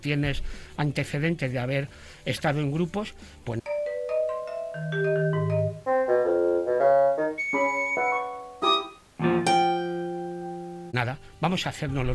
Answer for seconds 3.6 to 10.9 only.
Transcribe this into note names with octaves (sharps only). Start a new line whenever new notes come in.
D5
B4
D#5
C6
E5
D#3
G4
D#5
D#3
G#2
D#5
C4
B2
F2
B2
C#3
D#3
C#7
C#4 G#4 B5
B4 E5 F#5
C#6
E4 G4 D6 D#6
E2 A#2 F3
F3 G5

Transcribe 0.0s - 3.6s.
tienes antecedentes de haber estado en grupos, pues